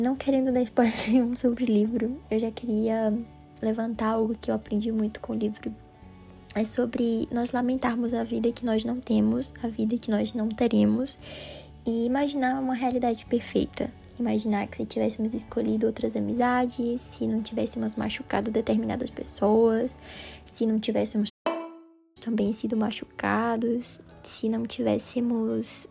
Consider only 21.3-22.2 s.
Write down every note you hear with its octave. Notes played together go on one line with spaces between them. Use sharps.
E4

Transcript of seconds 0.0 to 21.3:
não querendo dar spoiler sobre o livro, eu já queria levantar algo que eu aprendi muito com o livro é sobre nós lamentarmos a vida que nós não temos, a vida que nós não teremos e imaginar uma realidade perfeita. Imaginar que se tivéssemos escolhido outras amizades, se não tivéssemos machucado determinadas pessoas, se não tivéssemos